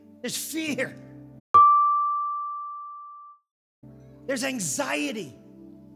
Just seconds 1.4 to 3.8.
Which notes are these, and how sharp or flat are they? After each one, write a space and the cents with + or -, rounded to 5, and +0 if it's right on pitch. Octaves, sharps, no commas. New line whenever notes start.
D6 -5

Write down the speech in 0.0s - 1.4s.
There's fear,